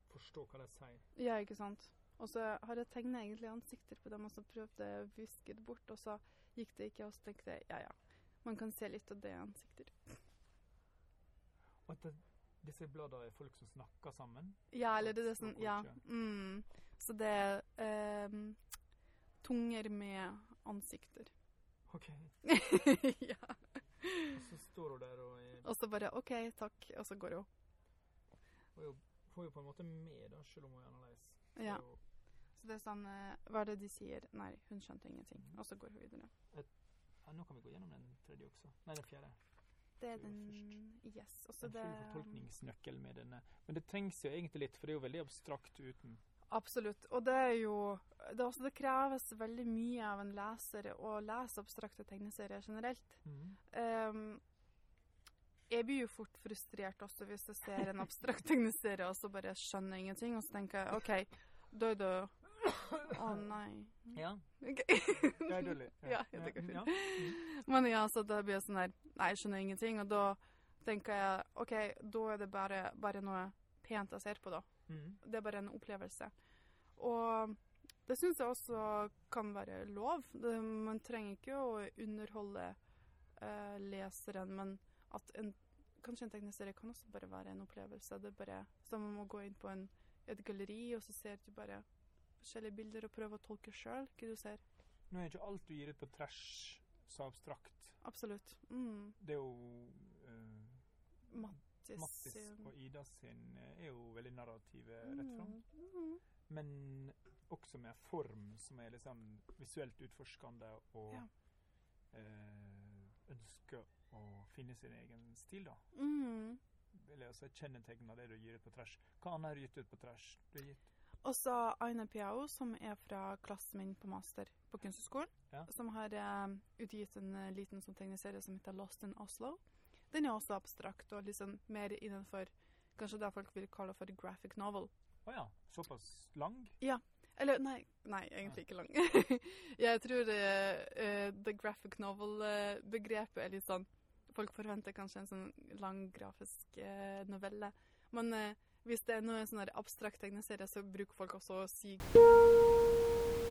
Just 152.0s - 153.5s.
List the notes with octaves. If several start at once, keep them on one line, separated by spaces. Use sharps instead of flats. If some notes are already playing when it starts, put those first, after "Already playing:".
A#4